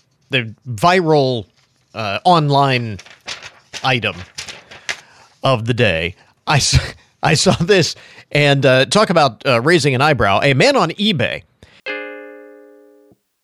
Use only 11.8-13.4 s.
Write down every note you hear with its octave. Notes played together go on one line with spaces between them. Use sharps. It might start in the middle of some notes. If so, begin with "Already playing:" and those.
D4 G#4 C5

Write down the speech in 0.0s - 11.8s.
the viral uh, online item of the day. I, I saw this and uh, talk about uh, raising an eyebrow. A man on eBay